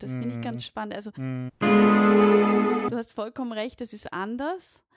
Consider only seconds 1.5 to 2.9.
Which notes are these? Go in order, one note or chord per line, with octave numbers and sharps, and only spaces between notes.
G#3 B3 D4 F4 G#4 A4